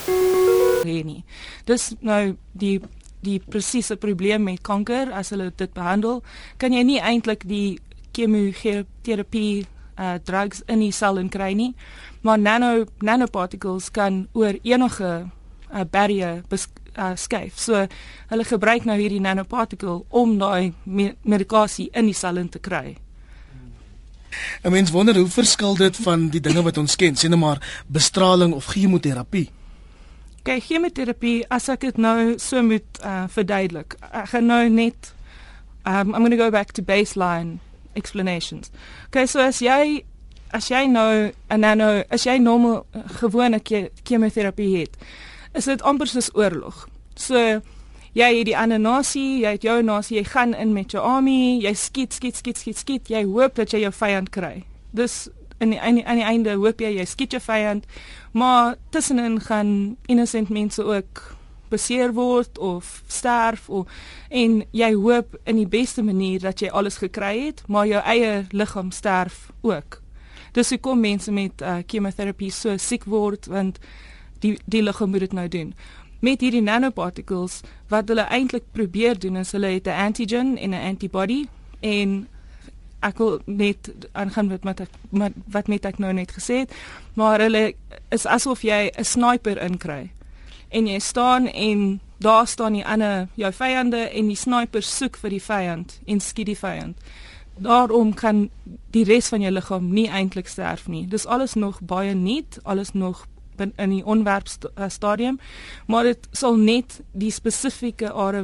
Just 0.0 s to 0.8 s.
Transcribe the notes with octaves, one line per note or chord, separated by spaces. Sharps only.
F#4
F#4
F#4
A#4
B4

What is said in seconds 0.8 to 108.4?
hê nie. Dis nou die die presiese probleem met kanker as hulle dit behandel, kan jy nie eintlik die chemoterapie uh drugs in die sel in kry nie. Maar nano nanoparticles kan oor enige uh, barrier uh, skuif. So hulle gebruik nou hierdie nanoparticle om daai me medikasie in die sel in te kry. 'n Mens wonder hoe verskil dit van die dinge wat ons ken, sien nou maar bestraling of chemoterapie. Kyk, chemoterapie, as ek dit nou so moet uh, verduidelik. Ek gaan nou net um, I'm going to go back to baseline explanations. Okay, so as jy as jy nou 'n nano as jy normaal gewone chemoterapie het, is dit amper soos oorlog. So jy het die ander nasie, jy het jou nasie, jy gaan in met jou army, jy skiet, skiet, skiet, skiet, skiet, jy hoop dat jy jou vyand kry. Dus in die, aan die, aan die einde hoop jy jy skiet jou vyand, maar tussenin gaan innocent mense ook beseer word of sterf of en jy hoop in die beste manier dat jy alles gekry het, maar jou eie liggaam sterf ook. Dus hoe kom mense met uh, chemoterapie so siek word want die die liggaam moet dit nou doen. Met hierdie nanoparticles wat hulle eintlik probeer doen is hulle het 'n antigen en 'n antibody en ek wil net aangaan met wat ek met, wat met ek nou net gesê het maar hulle is asof jy 'n sniper inkry. En jy staan en daar staan die ander jou vyande en die sniper soek vir die vyand en skiet die vyand daarom kan die res van jou liggaam nie eintlik sterf nie. Dis alles nog baie nuut alles nog in die onwerp uh, stadium maar dit sal net die spesifieke are